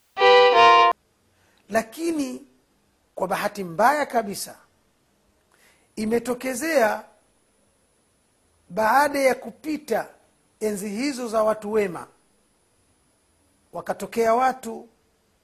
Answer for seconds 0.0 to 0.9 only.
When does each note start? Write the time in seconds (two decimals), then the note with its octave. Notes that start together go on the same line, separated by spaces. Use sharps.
0.18 G4 B4
0.54 F4 A#4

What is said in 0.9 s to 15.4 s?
Lakini kwa bahati mbaya kabisa imetokezea baada ya kupita enzi hizo za watu wema wakatokea watu